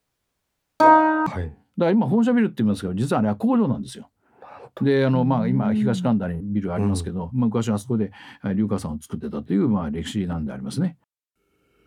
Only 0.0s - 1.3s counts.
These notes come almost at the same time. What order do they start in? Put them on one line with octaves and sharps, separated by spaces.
D#4 B4 F5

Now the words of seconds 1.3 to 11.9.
だかはいら今本社ビルって言いますけど、実はあれは工場なんですよ。と。であの、まあ、今東神田にビルありますけど、まあ、昔あそこではい硫化酸を作ってたという、まあ、歴史なんでありますね。